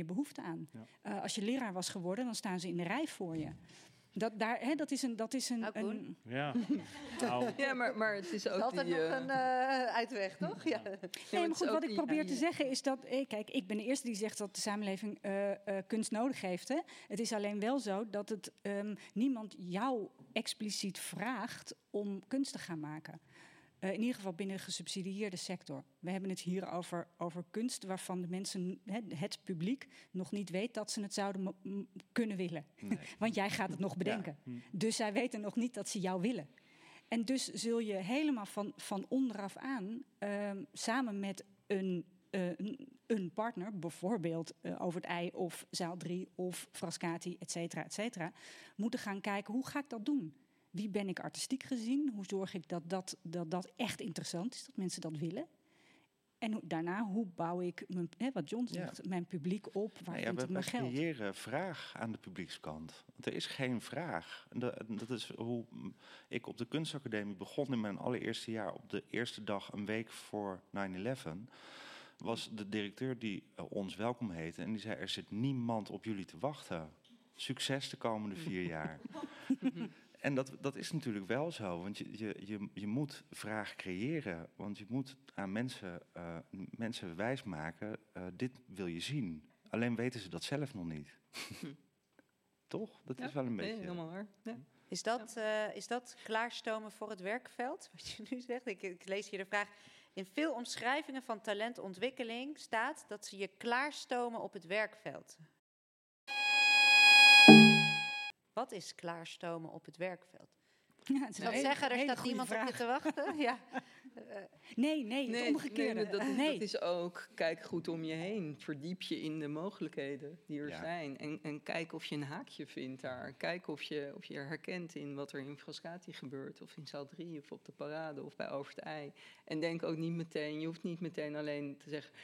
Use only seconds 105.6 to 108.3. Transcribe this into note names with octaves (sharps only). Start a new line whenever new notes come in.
G#5
D#3 A3 G4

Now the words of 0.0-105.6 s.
behoefte aan. Eh, als je leraar was geworden, dan staan ze in de rij voor je. Dat, daar, hè, dat is een. Dat is een, een Ja. Ja, maar, maar het is ook altijd die, nog eh, een eh, uitweg, toch? Ja. Ja, Nee, het maar goed, wat ik die- probeer te zeggen is dat... eh, kijk, ik ben de eerste die zegt dat de samenleving eh, eh, kunst nodig heeft. Hè. Het is alleen wel zo dat het, ehm, niemand jou expliciet vraagt om kunst te gaan maken. Eh, in ieder geval binnen de gesubsidieerde sector. We hebben het hier over, over kunst waarvan de mensen, hè, het publiek, nog niet weet dat ze het zouden kunnen willen. Want jij gaat het nog bedenken. Dus zij weten nog niet dat ze jou willen. En dus zul je helemaal van, van onderaf aan, ehm, samen met een, eh, een, een partner, bijvoorbeeld eh, Over het Ei of Zaal 3 of Frascati, et cetera, et cetera, moeten gaan kijken hoe ga ik dat doen? Wie ben ik artistiek gezien? Hoe zorg ik dat dat, dat, dat echt interessant is, dat mensen dat willen? En daarna, hoe bouw ik, mijn, hè, wat John zegt, mijn publiek op? Waar Nou ja, vind we, ik mijn we geld? creëren vraag aan de publiekskant. Want er is geen vraag. En dat, dat is hoe ik op de kunstacademie begon in mijn allereerste jaar. Op de eerste dag, een week voor 9-11, was de directeur die eh, ons welkom heette. En die zei, er zit niemand op jullie te wachten. Succes de komende vier jaar. En dat, dat is natuurlijk wel zo, want je, je, je, je moet vraag creëren. Want je moet aan mensen, eh, mensen wijsmaken, eh dit wil je zien. Alleen weten ze dat zelf nog niet. Toch? Dat is wel een nee, beetje... helemaal waar. Ja. Is dat, eh, is dat klaarstomen voor het werkveld, wat je nu zegt? Ik, ik lees hier de vraag. In veel omschrijvingen van talentontwikkeling staat dat ze je klaarstomen op het werkveld.